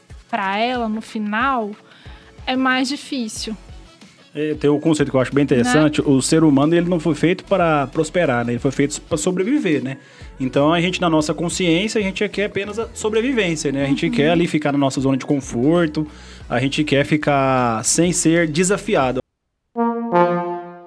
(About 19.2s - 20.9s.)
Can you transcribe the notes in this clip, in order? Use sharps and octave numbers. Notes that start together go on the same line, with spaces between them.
A#3
F3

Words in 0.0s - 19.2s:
para ela no final é mais difícil. É, tem um conceito que eu acho bem interessante. Né? O ser humano ele não foi feito para prosperar, né? Ele foi feito para sobreviver, né? Então a gente na nossa consciência a gente quer apenas a sobrevivência, né? A gente uhum. quer ali ficar na nossa zona de conforto. A gente quer ficar sem ser desafiado.